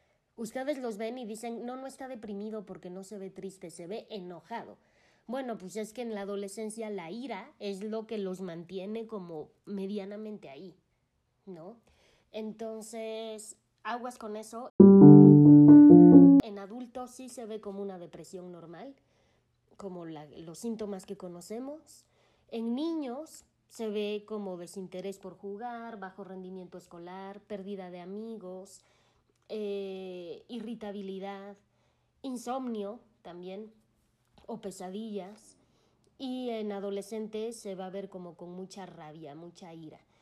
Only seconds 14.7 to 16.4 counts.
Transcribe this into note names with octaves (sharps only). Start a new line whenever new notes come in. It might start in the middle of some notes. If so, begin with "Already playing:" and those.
G3
D3
D3
D4
D4
F3
C#4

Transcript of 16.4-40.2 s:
En adultos sí se ve como una depresión normal, como los síntomas que conocemos. En niños se ve como desinterés por jugar, bajo rendimiento escolar, pérdida de amigos, eh, irritabilidad, insomnio también o pesadillas. Y en adolescentes se va a ver como con mucha rabia, mucha ira.